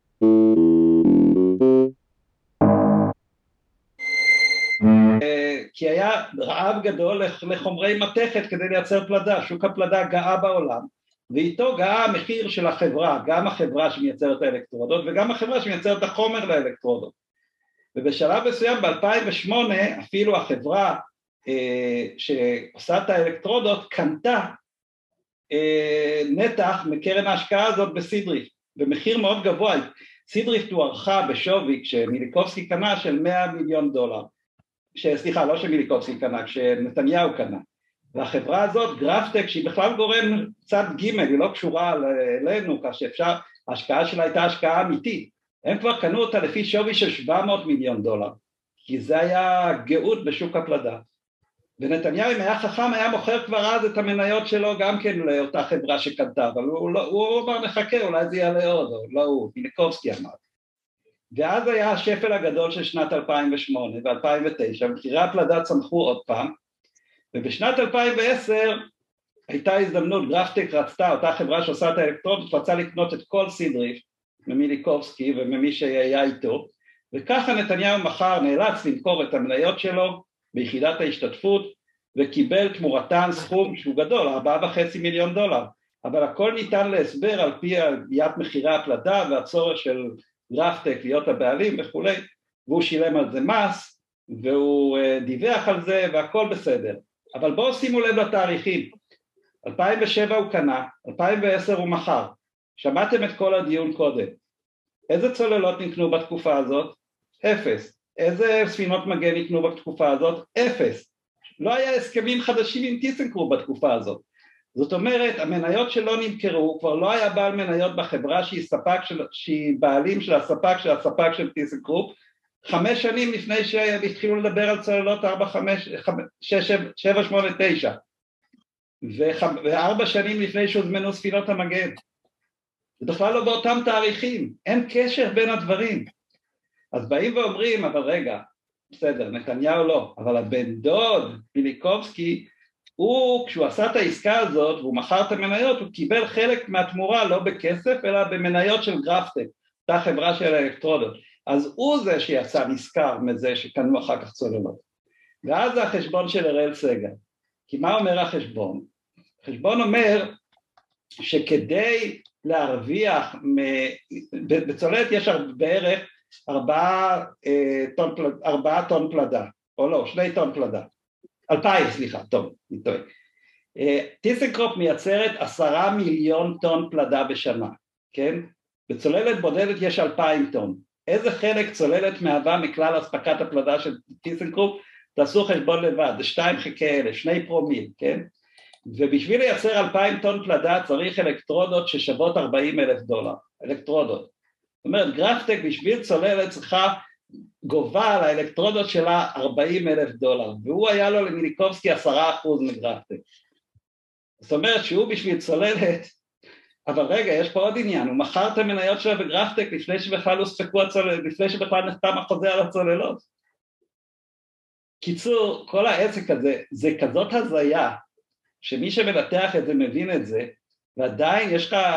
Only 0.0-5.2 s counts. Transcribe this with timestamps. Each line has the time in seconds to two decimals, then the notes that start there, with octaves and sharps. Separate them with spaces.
0.22 A2
0.56 E2
1.04 E1
1.35 F#2
1.60 C3
2.61 G#1
4.06 C7
4.83 A2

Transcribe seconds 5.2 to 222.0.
כי היה רעב גדול לחומרי מתכת כדי לייצר פלדה, שוק הפלדה גאה בעולם ואיתו גאה המחיר של החברה, גם החברה שמייצרת האלקטרודות וגם החברה שמייצרת את החומר לאלקטרודות. ובשלב מסוים ב-2008 אפילו החברה אה, שעושה את האלקטרודות קנתה אה, נתח מקרן ההשקעה הזאת בסידריפט, במחיר מאוד גבוה, סידריפט הוערכה בשווי כשמיליקובסקי קנה של 100 מיליון דולר, סליחה לא שמיליקובסקי קנה, כשנתניהו קנה, והחברה הזאת גרפטק שהיא בכלל גורם צד ג' היא לא קשורה אלינו כך שאפשר, ההשקעה שלה הייתה השקעה אמיתית, הם כבר קנו אותה לפי שווי של 700 מיליון דולר, כי זה היה גאות בשוק הפלדה ונתניהו אם היה חכם היה מוכר כבר אז את המניות שלו גם כן לאותה חברה שקנתה, אבל הוא, לא, הוא אמר נחכה אולי זה יעלה עוד, או לא הוא, מינקובסקי אמר. ואז היה השפל הגדול של שנת 2008 ו-2009, מחירי הפלדה צמחו עוד פעם, ובשנת 2010 הייתה הזדמנות, גרפטק רצתה, אותה חברה שעושה את האלקטרונית, רצה לקנות את כל סידריפט ממיליקובסקי וממי שהיה איתו, וככה נתניהו מכר, נאלץ למכור את המניות שלו ביחידת ההשתתפות וקיבל תמורתן סכום שהוא גדול, ארבעה וחצי מיליון דולר, אבל הכל ניתן להסבר על פי עליית מחירי הפלדה והצורך של גרפטק להיות הבעלים וכולי, והוא שילם על זה מס והוא אה, דיווח על זה והכל בסדר, אבל בואו שימו לב לתאריכים, 2007 הוא קנה, 2010 הוא מכר, שמעתם את כל הדיון קודם, איזה צוללות נקנו בתקופה הזאת? אפס, איזה ספינות מגן ניתנו בתקופה הזאת? אפס. לא היה הסכמים חדשים עם טיסנקרופ בתקופה הזאת. זאת אומרת, המניות שלא נמכרו, כבר לא היה בעל מניות בחברה שהיא ספק של, שהיא בעלים של הספק של הספק של טיסנקרופ, חמש שנים לפני שהתחילו לדבר על צוללות 4, 5, 6, 7, 8, 9 וארבע שנים לפני שהוזמנו ספינות המגן. זה בכלל לא באותם תאריכים, אין קשר בין הדברים. אז באים ואומרים, אבל רגע, בסדר, נתניהו לא, אבל הבן דוד, פיליקובסקי, הוא, כשהוא עשה את העסקה הזאת והוא מכר את המניות, הוא קיבל חלק מהתמורה לא בכסף, אלא במניות של גרפטק, אותה חברה של האלקטרודות. אז הוא זה שיצא נשכר מזה שקנו אחר כך צוללות. ואז זה החשבון של אראל סגל. כי מה אומר החשבון? החשבון אומר שכדי להרוויח, בצוללת יש בערך ארבעה אה, טון, פלדה, או לא, שני טון פלדה, אלפיים סליחה, טוב, אני טועה. אה, טיסנקרופ מייצרת עשרה מיליון טון פלדה בשנה, כן? בצוללת בודדת יש אלפיים טון. איזה חלק צוללת מהווה מכלל אספקת הפלדה של טיסנקרופ? תעשו חשבון לבד, זה שתיים חלקי אלף, שני פרומיל, כן? ובשביל לייצר אלפיים טון פלדה צריך אלקטרודות ששוות ארבעים אלף דולר, אלקטרודות. זאת אומרת, גרפטק בשביל צוללת צריכה, גובה על האלקטרודות שלה ארבעים אלף דולר, והוא היה לו למיליקובסקי עשרה אחוז מגרפטק. זאת אומרת שהוא בשביל צוללת, אבל רגע, יש פה עוד עניין, הוא מכר את המניות שלו בגרפטק לפני שבכלל הוספקו הצוללות, לפני שבכלל נחתם החוזה על הצוללות. קיצור, כל העסק הזה, זה כזאת הזיה, שמי שמנתח את זה מבין את זה, ועדיין יש לך